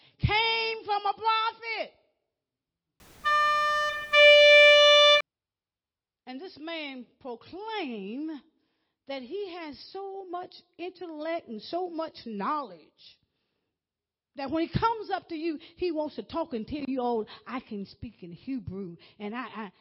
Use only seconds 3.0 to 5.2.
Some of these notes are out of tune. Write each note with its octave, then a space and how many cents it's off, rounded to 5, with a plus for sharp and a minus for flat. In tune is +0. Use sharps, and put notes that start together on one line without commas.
D5 +30
D5 +0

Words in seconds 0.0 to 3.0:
came from a prophet.